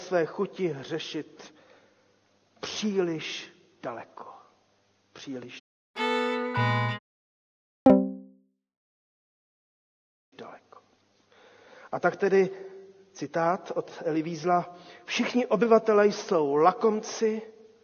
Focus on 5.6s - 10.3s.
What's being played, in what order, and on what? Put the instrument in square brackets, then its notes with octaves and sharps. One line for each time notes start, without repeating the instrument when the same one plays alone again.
[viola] B3 [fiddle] A4
[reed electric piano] A#2 B5 F#6 [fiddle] G#3
[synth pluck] G3 C4